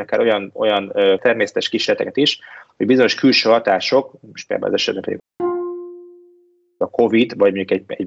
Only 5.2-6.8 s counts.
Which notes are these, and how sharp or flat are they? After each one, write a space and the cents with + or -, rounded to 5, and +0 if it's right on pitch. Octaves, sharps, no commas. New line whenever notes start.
F4 +15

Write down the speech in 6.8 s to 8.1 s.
a COVID, vagy mondjuk egy, egy